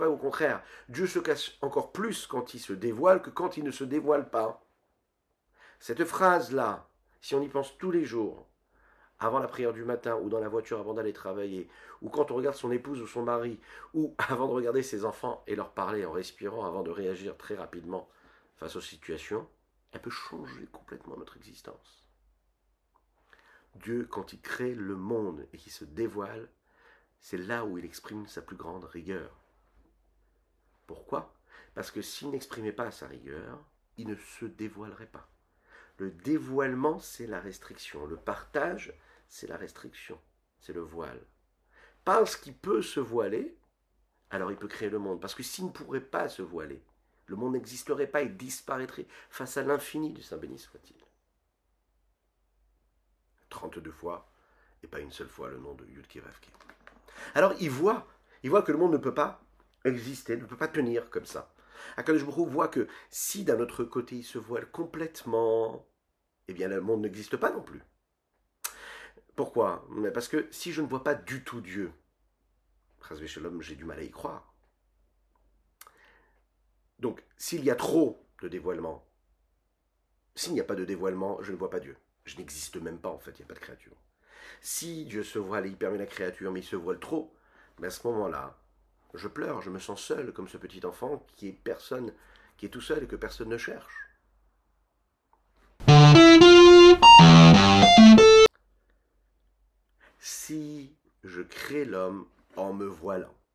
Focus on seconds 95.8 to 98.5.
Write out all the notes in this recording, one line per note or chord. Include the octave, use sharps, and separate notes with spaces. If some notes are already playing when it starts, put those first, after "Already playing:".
D3
E4
F4
A#5
E2
G2
F5
A3
A4